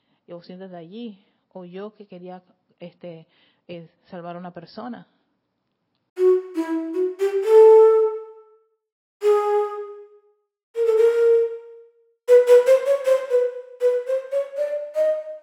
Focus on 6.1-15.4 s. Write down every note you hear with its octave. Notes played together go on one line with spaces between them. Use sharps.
F#4
E4
F#4
G4
A4
G#4
A#4
A4
A#4
B4
B4
C5
C#5
C5
B4
B4
C5
C#5
D5
D#5